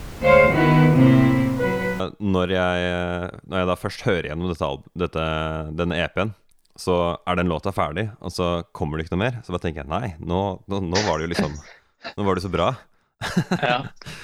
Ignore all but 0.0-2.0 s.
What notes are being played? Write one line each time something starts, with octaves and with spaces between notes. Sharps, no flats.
D2 G#3 A3 C5 C#5 F5
D#3 B3 E4 F#4 B4
A2 C3 A#3 C4 E4
F#3 B4